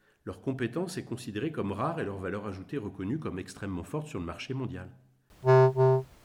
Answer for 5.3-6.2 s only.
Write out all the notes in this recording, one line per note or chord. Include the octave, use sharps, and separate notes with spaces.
C3
C3